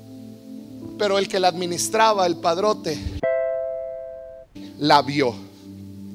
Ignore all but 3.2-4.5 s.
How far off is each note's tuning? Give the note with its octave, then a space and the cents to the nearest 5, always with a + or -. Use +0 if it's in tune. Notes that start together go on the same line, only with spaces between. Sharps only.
C5 +0 E5 +0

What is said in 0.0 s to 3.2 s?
Pero el que la administraba, el padrote,